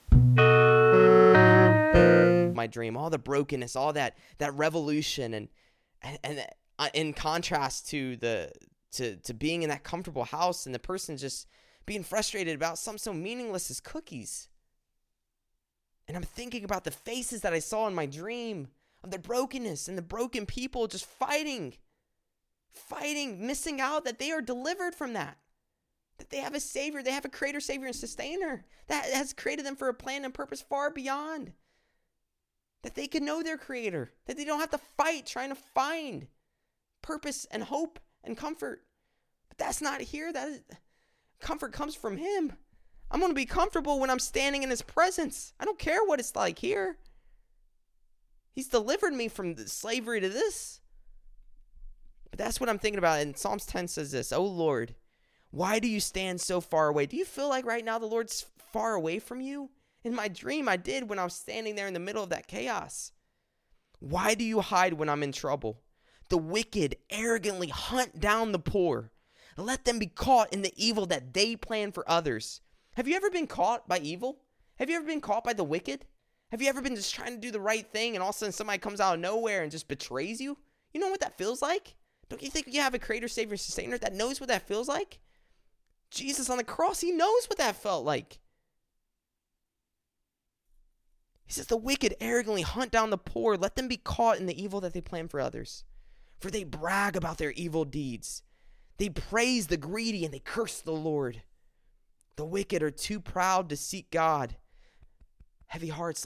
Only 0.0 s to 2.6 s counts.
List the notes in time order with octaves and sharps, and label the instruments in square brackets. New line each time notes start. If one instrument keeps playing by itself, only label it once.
[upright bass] B2
[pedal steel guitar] F#4 D#5 [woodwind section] A4
[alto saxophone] F#3
[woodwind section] A2 [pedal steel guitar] D#4
[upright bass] A#2 [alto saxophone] F3 [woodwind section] A#4 B4